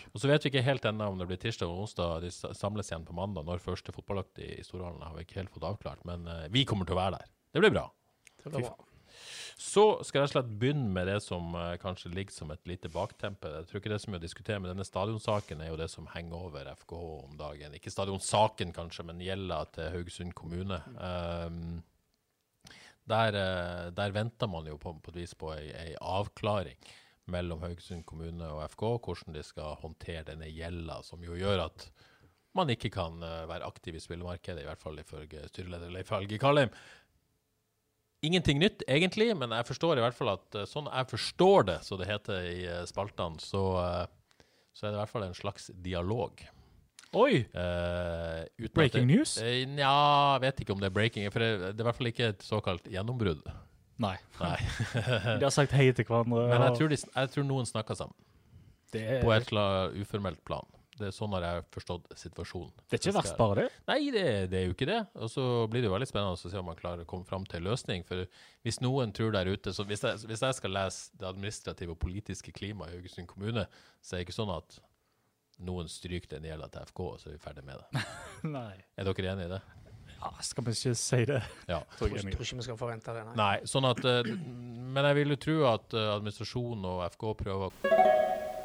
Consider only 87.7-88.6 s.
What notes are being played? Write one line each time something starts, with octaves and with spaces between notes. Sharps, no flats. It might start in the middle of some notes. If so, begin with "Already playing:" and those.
C#5
E5
F#5
D#5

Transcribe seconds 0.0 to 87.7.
Og så vet vi ikke helt ennå om det blir tirsdag og onsdag. De samles igjen på mandag når første fotballøkt i i Storhallen. har vi ikke helt fått avklart, men eh, vi kommer til å være der. Det blir bra. Det blir bra. Så skal jeg rett og slett begynne med det som eh, kanskje ligger som et lite baktempe. Jeg tror ikke det er så mye å diskutere, men denne stadionsaken er jo det som henger over FKH om dagen. Ikke stadionsaken kanskje, men gjelda til Haugesund kommune. Um, der, eh, der venter man jo på, på et vis på ei, ei avklaring mellom Haugesund kommune og FK, hvordan de skal håndtere denne gjelda, som jo gjør at man ikke kan eh, være aktiv i spillemarkedet, i hvert fall ifølge styreleder Leif Helge Kalheim. Ingenting nytt, egentlig, men jeg forstår i hvert fall at eh, sånn jeg forstår det, så det heter i eh, spaltene, så, eh, så er det i hvert fall en slags dialog. Oi! Uh, Breaking det, news? Nja, vet ikke om det er breaking, for det, det er i hvert fall ikke et såkalt gjennombrudd. Nei. Nei. De har sagt hei til hverandre. Men jeg tror, de, jeg tror noen snakker sammen, det er, på et eller annet uformelt plan. Det er sånn har jeg forstått situasjonen. det er ikke verst, bare det. Nei, det, det er jo ikke det. Og så blir det jo veldig spennende å se om man klarer å komme fram til en løsning. For hvis noen tror der ute så hvis jeg, hvis jeg skal lese det administrative og politiske klimaet i Haugesund kommune, så er det ikke sånn at noen stryker den gjelda til FK, og så er vi ferdig med det. Nei. Er dere enig i det? Ja, skal vi ikke si det? Ja. Tror Jeg jeg tror ikke vi skal forvente det, nei. Nei, sånn at eh, Men jeg vil jo tro at eh, administrasjonen og FK prøver